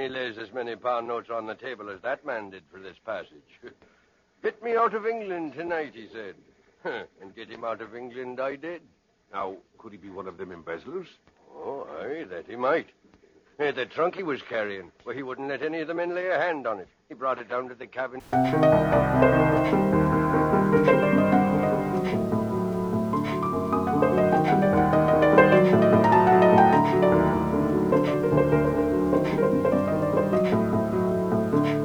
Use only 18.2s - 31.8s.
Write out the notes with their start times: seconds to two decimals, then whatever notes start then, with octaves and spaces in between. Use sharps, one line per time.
18.33 C3 F#5
18.53 D#3
18.63 D#5
18.72 C2
18.92 C2 D5
19.13 C3
19.22 C5
19.32 D#3
19.53 D#3
19.73 G3
19.93 D#2
20.12 D#2
20.33 D#3
20.53 G3
20.72 D3 A#4
20.88 C5
20.93 G3
21.03 D5
21.13 G2
21.18 D#5
21.32 G2 F#5
21.53 D3
21.63 D#5
21.72 G3
21.92 F#3
22.13 A2
22.32 A2
22.52 F#3
22.73 F#3
22.93 A2
23.13 D3 C6
23.32 F#3
23.43 D6
23.53 F#2
23.72 F#2 D#6
23.87 F#5
23.92 D3
24.02 C5
24.12 F#3
24.18 D#5
24.32 D#3 G5
24.48 G3 F#5
24.62 D5
24.73 D#2 F#5
24.93 D#2 D#5
25.08 D#3 D#5
25.22 D5
25.33 G3
25.38 C5
25.52 F#3 D5
25.73 A2
25.82 D#5
25.93 A2
26.04 A#5
26.12 F#3 A5
26.27 F#5
26.32 F#3
26.42 D#5
26.53 A2
26.58 G5
26.72 D3 A#5
26.93 F#3
27.02 D5
27.12 D#2
27.33 D#2
27.53 D3
27.72 F#3
27.92 D3 C5
28.07 F#3 D5
28.23 A#4
28.32 D2
28.37 C5
28.52 D2 A#4
28.64 C5
28.73 D3
28.78 A#4
28.92 F#3
29.12 D#3 C5
29.33 G3
29.38 A#4
29.43 C5
29.52 G2
29.65 C5
29.72 G2 D5
29.87 D#3 D#5
30.02 D5
30.13 G3 C5
30.32 F#3 D#5
30.52 A2
30.73 A2
30.93 F#3
31.12 F#3
31.32 A2
31.53 D3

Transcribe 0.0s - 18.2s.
he lays as many pound notes on the table as that man did for this passage. Hit me out of England tonight, he said. and get him out of England I did. Now, could he be one of them embezzlers? Oh, aye, that he might. The trunk he was carrying, well, he wouldn't let any of the men lay a hand on it. He brought it down to the cabin